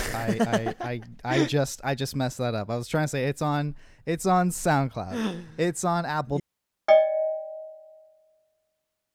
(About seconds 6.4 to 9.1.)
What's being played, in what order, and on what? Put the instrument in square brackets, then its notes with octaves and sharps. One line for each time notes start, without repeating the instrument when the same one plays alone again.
[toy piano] D5 D#5 G5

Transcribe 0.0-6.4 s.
I, I, I I just I just messed that up. I was trying to say it's on it's on SoundCloud. It's on Apple.